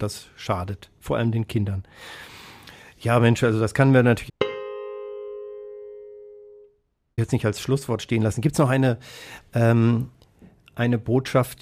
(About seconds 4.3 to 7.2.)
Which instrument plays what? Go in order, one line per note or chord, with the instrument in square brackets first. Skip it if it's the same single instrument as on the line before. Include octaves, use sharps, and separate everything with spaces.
[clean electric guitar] G#4 A#4 C5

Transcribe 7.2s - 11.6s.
jetzt nicht als Schlusswort stehen lassen. Gibt es noch eine, ähm, eine Botschaft,